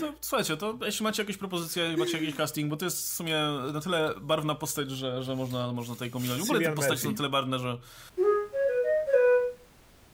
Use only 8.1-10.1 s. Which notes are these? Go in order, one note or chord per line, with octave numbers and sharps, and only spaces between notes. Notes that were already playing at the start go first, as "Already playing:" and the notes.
F#4
G#4
C#5
B4
D#5
C#5
B4